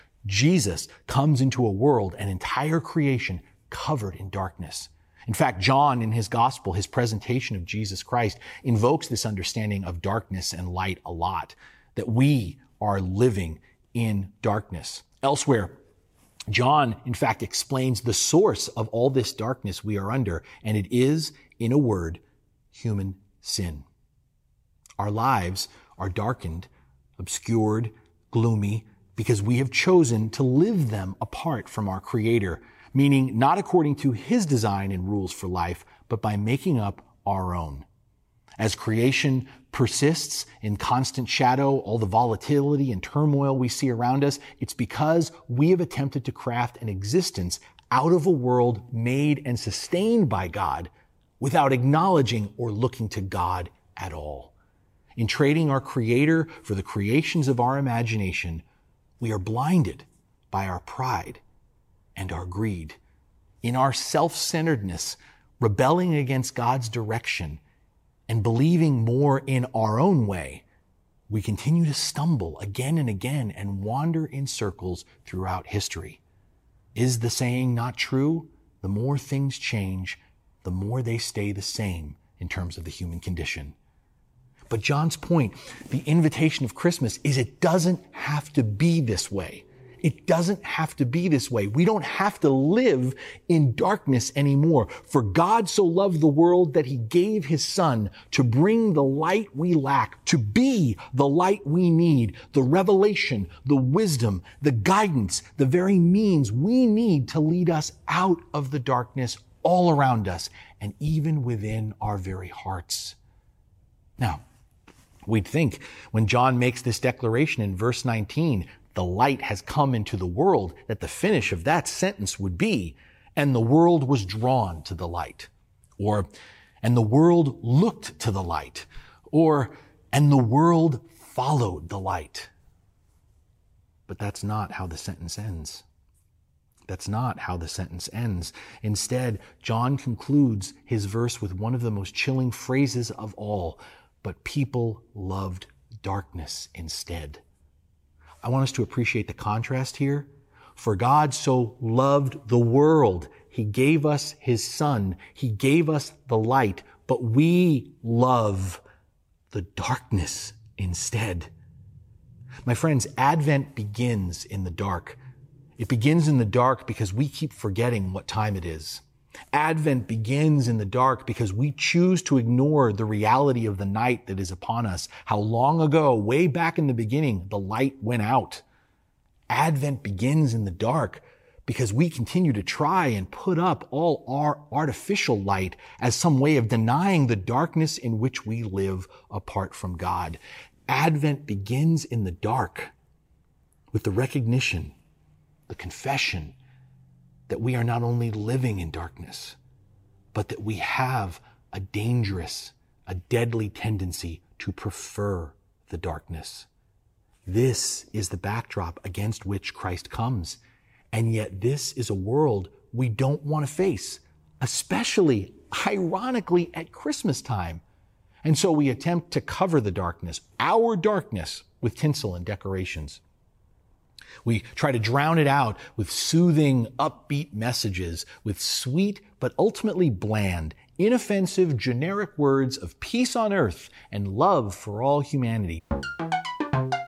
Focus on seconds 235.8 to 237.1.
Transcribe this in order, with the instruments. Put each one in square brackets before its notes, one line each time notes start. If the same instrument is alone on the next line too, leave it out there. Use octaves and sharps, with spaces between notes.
[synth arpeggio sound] C#2
F6
E3
F#5
B5
D4
C3
F5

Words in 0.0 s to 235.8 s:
Jesus comes into a world, an entire creation covered in darkness. In fact, John in his gospel, his presentation of Jesus Christ invokes this understanding of darkness and light a lot, that we are living in darkness. Elsewhere, John, in fact, explains the source of all this darkness we are under, and it is, in a word, human sin. Our lives are darkened, obscured, gloomy, because we have chosen to live them apart from our Creator meaning not according to his design and rules for life, but by making up our own. As creation persists in constant shadow, all the volatility and turmoil we see around us, it's because we have attempted to craft an existence out of a world made and sustained by God without acknowledging or looking to God at all. In trading our creator for the creations of our imagination, we are blinded by our pride and our greed. In our self-centeredness, rebelling against God's direction and believing more in our own way, we continue to stumble again and again and wander in circles throughout history. Is the saying not true? The more things change, the more they stay the same in terms of the human condition. But John's point, the invitation of Christmas, is it doesn't have to be this way. It doesn't have to be this way. We don't have to live in darkness anymore. For God so loved the world that he gave his son to bring the light we lack, to be the light we need, the revelation, the wisdom, the guidance, the very means we need to lead us out of the darkness all around us and even within our very hearts. Now, We'd think when John makes this declaration in verse 19 the light has come into the world, that the finish of that sentence would be, and the world was drawn to the light. Or, and the world looked to the light. Or, and the world followed the light. But that's not how the sentence ends. That's not how the sentence ends. Instead, John concludes his verse with one of the most chilling phrases of all. But people loved darkness instead. I want us to appreciate the contrast here. For God so loved the world, He gave us His Son. He gave us the light, but we love the darkness instead. My friends, Advent begins in the dark. It begins in the dark because we keep forgetting what time it is. Advent begins in the dark because we choose to ignore the reality of the night that is upon us. How long ago, way back in the beginning, the light went out. Advent begins in the dark because we continue to try and put up all our artificial light as some way of denying the darkness in which we live apart from God. Advent begins in the dark with the recognition, the confession, that we are not only living in darkness, but that we have a dangerous, a deadly tendency to prefer the darkness. This is the backdrop against which Christ comes. And yet this is a world we don't want to face, especially ironically at Christmas time. And so we attempt to cover the darkness, our darkness, with tinsel and decorations. We try to drown it out with soothing, upbeat messages, with sweet but ultimately bland, inoffensive, generic words of peace on earth and love for all humanity.